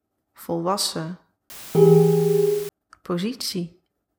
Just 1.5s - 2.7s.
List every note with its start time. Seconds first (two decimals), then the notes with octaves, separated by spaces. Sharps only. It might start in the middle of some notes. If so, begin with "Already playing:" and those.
1.75 E3 G4 G#4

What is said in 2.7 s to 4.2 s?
positie,